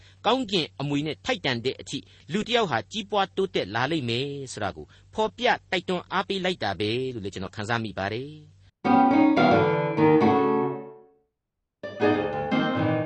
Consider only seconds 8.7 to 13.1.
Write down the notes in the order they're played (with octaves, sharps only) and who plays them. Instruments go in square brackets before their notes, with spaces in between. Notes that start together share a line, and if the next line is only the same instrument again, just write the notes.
[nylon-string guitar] F3 B3 C#4 G4
C#4 D#4
D#2 B2 E3 G3 F#4 F5
D3 E3 D4
D#2 D#3
C#3 A3 D4 F#4
D5
B3 D#4 G#4 A#4 D5 D#5
D2
D2
D#3 F3 A#3 C4 D#4
A#2 D#3 E3